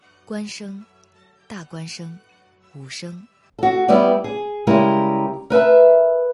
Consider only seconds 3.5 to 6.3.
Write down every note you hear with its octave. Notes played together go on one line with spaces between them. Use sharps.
F#4 A4
G3 B3 E4 G4 D5
G#4
C#3 G3 G#3 E4 G4 A#4
A#4 B4 E5 A5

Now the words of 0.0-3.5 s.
官声、大官声、武声、